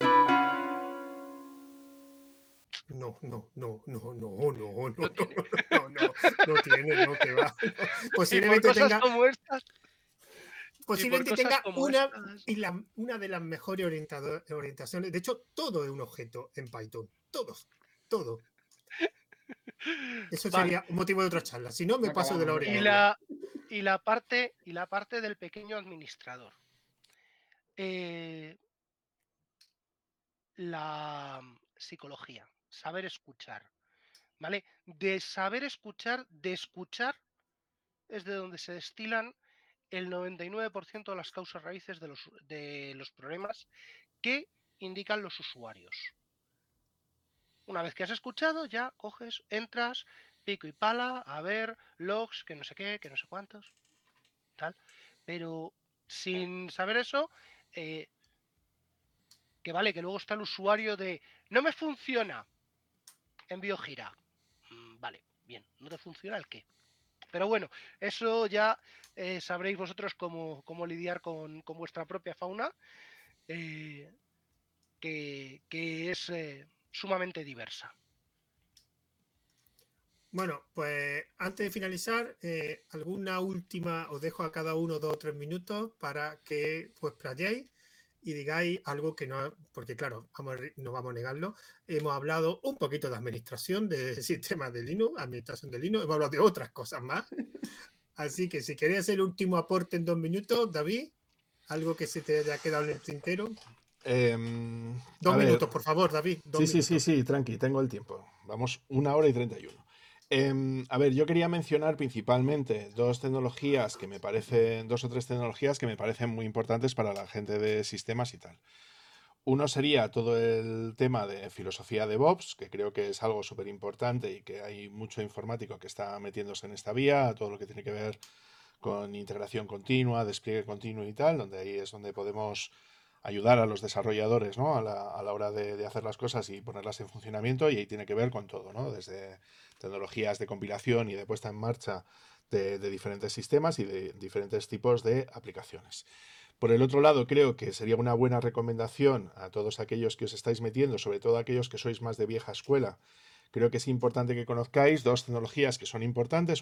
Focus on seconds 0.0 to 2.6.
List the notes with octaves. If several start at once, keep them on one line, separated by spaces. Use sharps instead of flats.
D4 E4 B4
C#4 F4 F#5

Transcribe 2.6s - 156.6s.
No, no, no, no, no, no, no, no, no, no, no tiene, no te va. Posiblemente tenga. Como estas, posiblemente tenga una, y la, una de las mejores orientaciones. De hecho, todo es un objeto en Python. Todo, todo. Eso vale. sería un motivo de otra charla. Si no, me no paso de la orientación. Y la, y la parte, y la parte del pequeño administrador. Eh, la psicología, saber escuchar, ¿vale? De saber escuchar, de escuchar, es de donde se destilan el 99% de las causas raíces de los, de los problemas que indican los usuarios. Una vez que has escuchado, ya coges, entras, pico y pala, a ver, logs, que no sé qué, que no sé cuántos, tal. Pero sin saber eso, eh, que vale, que luego está el usuario de no me funciona, envío gira. Mm, vale, bien, no te funciona el qué. Pero bueno, eso ya eh, sabréis vosotros cómo, cómo lidiar con, con, vuestra propia fauna, eh, que, que, es eh, sumamente diversa. Bueno, pues antes de finalizar, alguna última, os dejo a cada uno dos o tres minutos para que pues playéis y digáis algo que no, porque claro, vamos, no vamos a negarlo, hemos hablado un poquito de administración de sistemas de Linux, administración de Linux, hemos hablado de otras cosas más. Así que si queréis hacer el último aporte en dos minutos, David, algo que se te haya quedado en el tintero. Eh, dos minutos, ver. por favor, David. sí, minutos. sí, sí, sí, tranqui, tengo el tiempo. Vamos, una hora y treinta y uno. Eh, a ver, yo quería mencionar principalmente dos tecnologías que me parecen, dos o tres tecnologías que me parecen muy importantes para la gente de sistemas y tal. Uno sería todo el tema de filosofía de DevOps, que creo que es algo súper importante y que hay mucho informático que está metiéndose en esta vía, todo lo que tiene que ver con integración continua, despliegue continuo y tal, donde ahí es donde podemos ayudar a los desarrolladores ¿no? a, la, hora de, hacer las cosas y ponerlas en funcionamiento y ahí tiene que ver con todo, ¿no? desde tecnologías de compilación y de puesta en marcha de, de diferentes sistemas y de diferentes tipos de aplicaciones. Por el otro lado, creo que sería una buena recomendación a todos aquellos que os estáis metiendo, sobre todo aquellos que sois más de vieja escuela, creo que es importante que conozcáis dos tecnologías que son importantes.